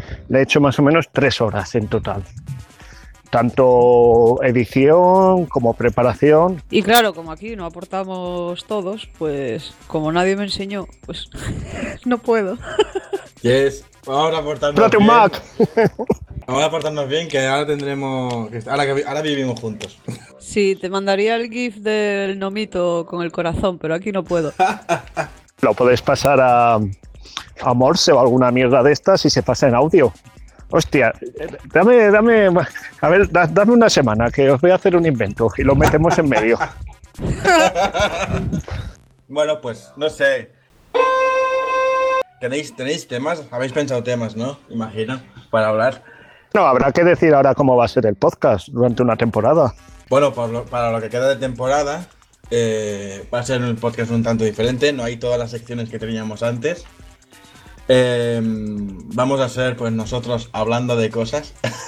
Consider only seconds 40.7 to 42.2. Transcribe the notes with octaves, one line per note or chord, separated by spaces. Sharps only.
C5
C5